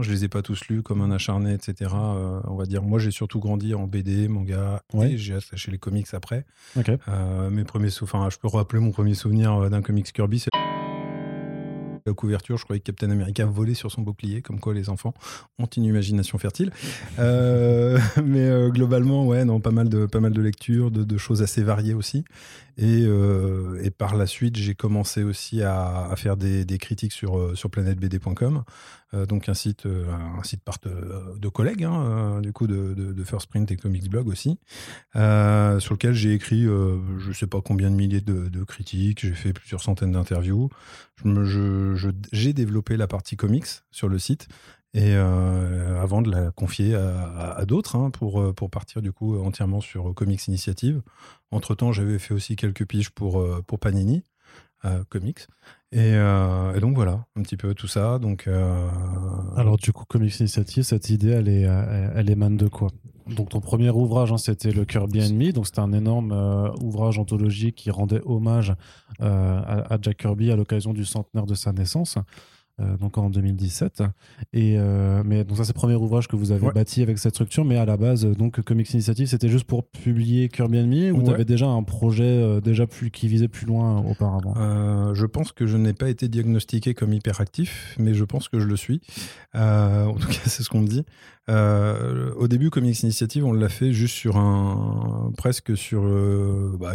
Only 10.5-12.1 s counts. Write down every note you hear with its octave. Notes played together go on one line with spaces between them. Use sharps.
E2 D3 G3 D#5 B5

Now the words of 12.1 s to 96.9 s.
la couverture. Je croyais que Captain America volait sur son bouclier, comme quoi les enfants ont une imagination fertile. Euh, mais globalement, ouais, non, pas mal de pas mal de lectures, de, de choses assez variées aussi. Et, et par la suite, j'ai commencé aussi à, à faire des, des critiques sur sur planetbd.com, euh, donc un site un site part euh, de collègues, hein, euh, du coup de, de, de First Print et Comics Blog aussi, euh, sur lequel j'ai écrit euh, je sais pas combien de milliers de, de critiques, j'ai fait plusieurs centaines d'interviews. Me- je- je- J'ai développé la partie comics sur le site et avant de la confier à, d'autres hein, pour, pour partir du coup entièrement sur Comics Initiative. Entre temps, j'avais fait aussi quelques piges pour, pour Panini Comics. Et, euh, et donc voilà, un petit peu tout ça. Donc, euh, Alors, du coup, Comics Initiative, cette idée, elle, est, euh, elle émane de quoi? Donc, ton premier ouvrage, hein, c'était le Kirby Enemy. Donc, c'était un énorme euh, ouvrage anthologique qui rendait hommage euh, à, à Jack Kirby à l'occasion du centenaire de sa naissance. Euh, donc en 2017 et euh, mais donc ça c'est le premier ouvrage que vous avez Ouais. bâti avec cette structure mais à la base euh, donc Comics Initiative c'était juste pour publier Kirby Enemy ou Ouais. t'avais déjà un projet euh, déjà plus qui visait plus loin auparavant? Je pense que je n'ai pas été diagnostiqué comme hyperactif, mais je pense que je le suis. En tout cas, c'est ce qu'on me dit. Euh, au début, Comics Initiative, on l'a fait juste sur un, presque sur euh, bah,